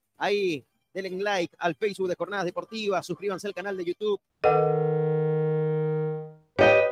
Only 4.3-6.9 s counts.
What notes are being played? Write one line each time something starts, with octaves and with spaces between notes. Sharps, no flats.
D#3 A4 B4 D#5 F#5
G4 B4 C#5 D#5 G5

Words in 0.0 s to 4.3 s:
ahí, denle en like al Facebook de Jornadas Deportivas, suscríbanse al canal de YouTube.